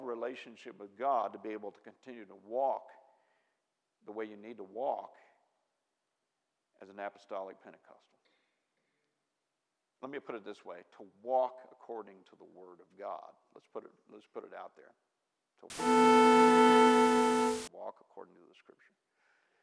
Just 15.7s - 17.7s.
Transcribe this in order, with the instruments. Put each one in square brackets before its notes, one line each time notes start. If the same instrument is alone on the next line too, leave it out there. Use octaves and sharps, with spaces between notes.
[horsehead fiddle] B3 A4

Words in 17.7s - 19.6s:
walk according to the Scripture.